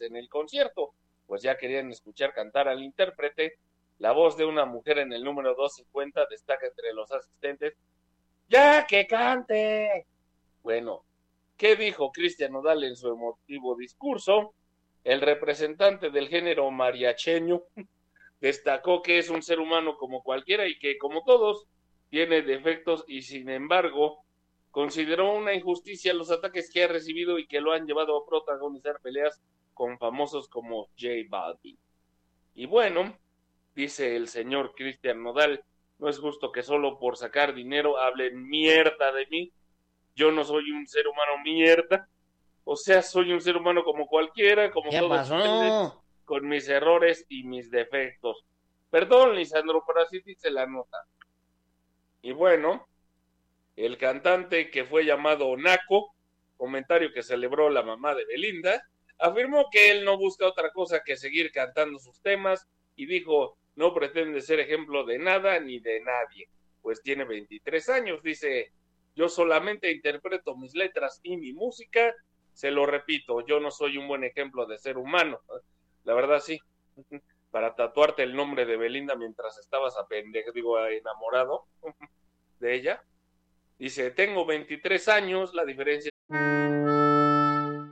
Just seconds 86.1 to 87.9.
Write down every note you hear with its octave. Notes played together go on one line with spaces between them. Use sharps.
D3 D#4
A4